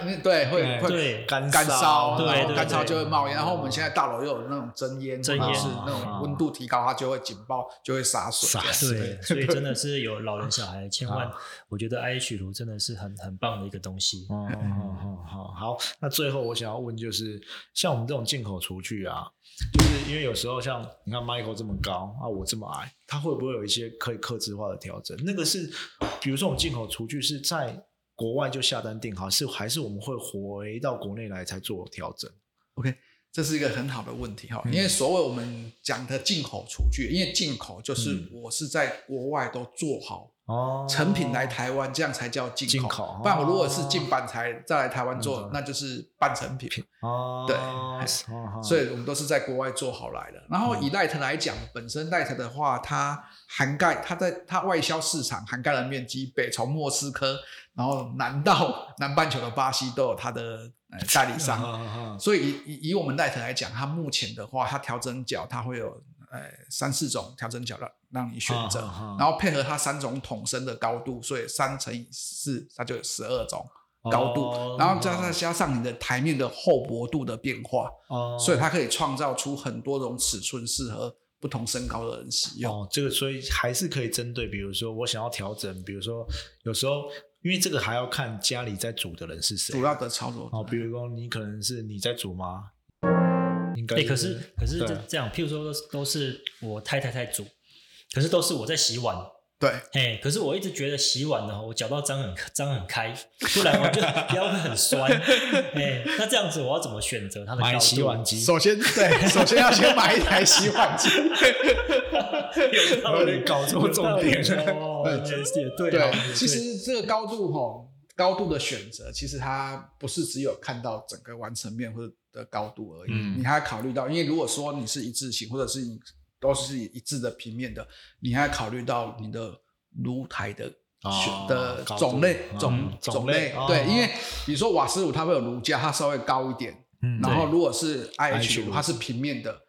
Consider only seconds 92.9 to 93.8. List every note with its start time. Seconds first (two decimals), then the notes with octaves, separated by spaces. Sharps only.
93.03 A2 F3 C4 D#4 A#4 C#5